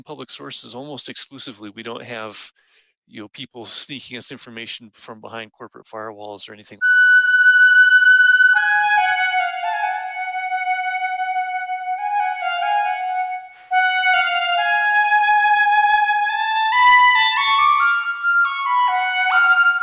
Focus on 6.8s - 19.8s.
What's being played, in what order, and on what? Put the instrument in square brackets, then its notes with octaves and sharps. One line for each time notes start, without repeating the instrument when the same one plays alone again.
[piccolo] F#6
G#5
F#5
F5
A5
G#5
F#5
G#5
G#5
F#5
F5
F#5
G#5
F#5
F#5
F5
G#5
A5
B5
A5
C#6
D6
F6
F6
C#6
B5
F#5
F6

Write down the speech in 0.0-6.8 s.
public sources almost exclusively. We don't have you know people sneaking us information from behind corporate firewalls or anything